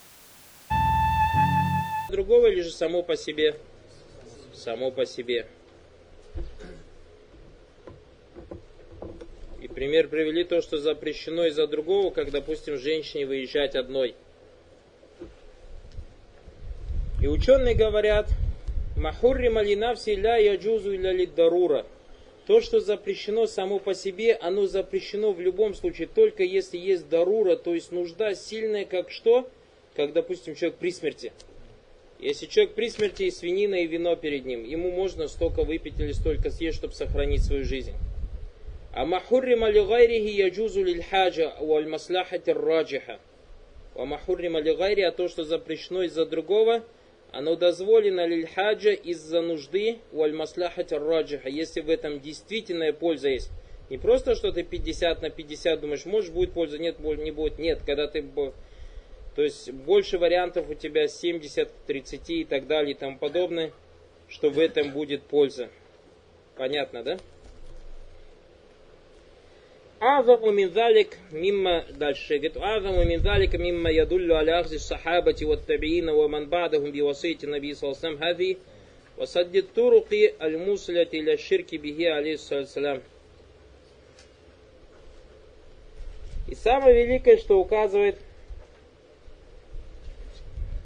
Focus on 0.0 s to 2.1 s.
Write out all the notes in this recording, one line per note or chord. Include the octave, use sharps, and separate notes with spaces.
B1 E2 A5
F#2 C#3 F3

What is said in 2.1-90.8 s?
другого или же само по себе? Само по себе. И пример привели то, что запрещено из-за другого, как, допустим, женщине выезжать одной. И ученые говорят, Махурри малина ля яджузу илля дарура. То, что запрещено само по себе, оно запрещено в любом случае, только если есть дарура, то есть нужда сильная, как что? Как, допустим, человек при смерти. Если человек при смерти и свинина, и вино перед ним, ему можно столько выпить или столько съесть, чтобы сохранить свою жизнь. А махуррима ли гайрихи яджузу лиль хаджа валь маслахати раджиха. А махуррима ли гайри, а то, что запрещено из-за другого– оно дозволено лильхаджа из-за нужды у аль-масляхати раджиха, если в этом действительная польза есть. Не просто, что ты 50 на 50 думаешь, может будет польза, нет, не будет. Нет, когда ты То есть больше вариантов у тебя 70, 30 и так далее и тому подобное, что в этом будет польза. Понятно, да? Азаму минзалик мимма дальше. Говорит, азаму минзалик мимма ядуллю аля сахабати вот табиина ва ман би васейте наби салсам хади ва садди туруки аль мусляти ля ширки бихи алейхиссалям. И самое великое, что указывает